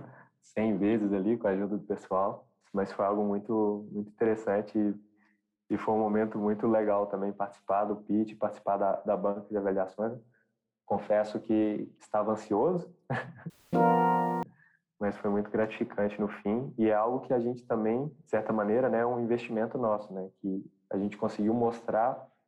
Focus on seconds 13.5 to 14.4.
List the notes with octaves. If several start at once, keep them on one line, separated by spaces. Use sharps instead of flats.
F3 B3 D4 F4 A#4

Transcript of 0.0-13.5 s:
100 vezes ali com a ajuda do pessoal, mas foi algo muito muito interessante e, foi um momento muito legal também participar do pitch, participar da, da banca de avaliações. Confesso que estava ansioso,